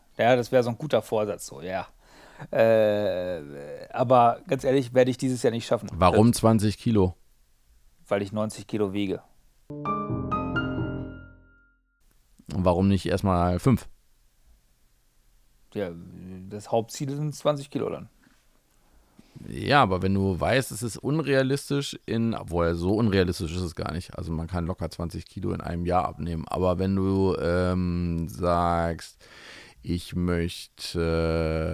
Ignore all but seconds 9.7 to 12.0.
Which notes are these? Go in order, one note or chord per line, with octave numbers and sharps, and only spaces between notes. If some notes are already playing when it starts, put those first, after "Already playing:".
Already playing: D3
G#3 D6
F1
F2 D#6
F1 F6
F1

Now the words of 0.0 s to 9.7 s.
Ja, das wäre so ein guter Vorsatz, so, ja. Äh, aber ganz ehrlich, werde ich dieses Jahr nicht schaffen. Warum 20 Kilo? Weil ich 90 Kilo wiege.